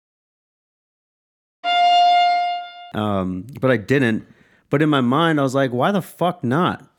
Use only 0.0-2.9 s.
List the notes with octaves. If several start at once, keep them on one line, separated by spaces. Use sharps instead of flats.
F5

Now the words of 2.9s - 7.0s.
um, but I didn't. But in my mind, I was like, why the fuck not?